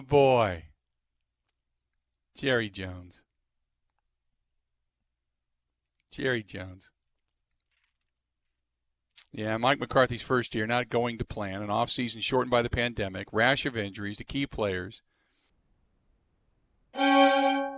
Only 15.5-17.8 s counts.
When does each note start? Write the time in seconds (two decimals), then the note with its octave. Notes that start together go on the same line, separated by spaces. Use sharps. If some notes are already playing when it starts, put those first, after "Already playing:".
16.98 C#4 G5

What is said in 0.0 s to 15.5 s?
boy, Jerry Jones. Jerry Jones. Yeah, Mike McCarthy's first year not going to plan, an offseason shortened by the pandemic, rash of injuries to key players.